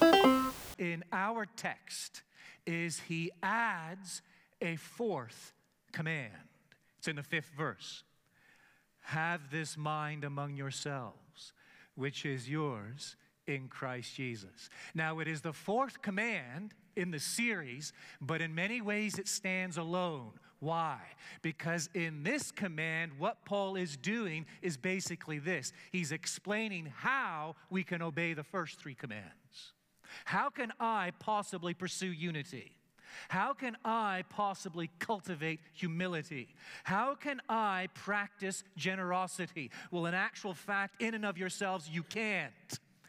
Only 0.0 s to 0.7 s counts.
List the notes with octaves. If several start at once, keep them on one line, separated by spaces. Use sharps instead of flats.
E4
G4
C4